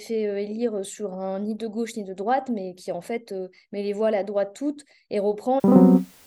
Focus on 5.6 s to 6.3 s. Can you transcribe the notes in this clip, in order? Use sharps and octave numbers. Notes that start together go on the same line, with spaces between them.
F#3 G3 B3 C4